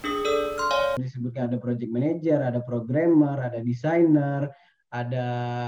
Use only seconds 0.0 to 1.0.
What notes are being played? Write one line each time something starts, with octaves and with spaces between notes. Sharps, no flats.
D4 G#4 D#6
A4 D5 E6
C6 F6
C#5 D5 F5 G#5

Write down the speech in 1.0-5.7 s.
disebutkan ada project manager, ada programmer, ada desainer, ada